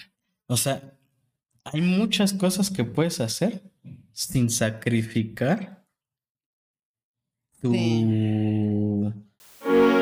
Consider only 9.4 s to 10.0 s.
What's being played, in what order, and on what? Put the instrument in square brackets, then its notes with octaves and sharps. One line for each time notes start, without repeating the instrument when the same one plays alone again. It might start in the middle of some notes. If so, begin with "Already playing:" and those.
[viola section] F#3 A#3 C#4 A#4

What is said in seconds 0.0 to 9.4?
O sea, hay muchas cosas que puedes hacer sin sacrificar tu...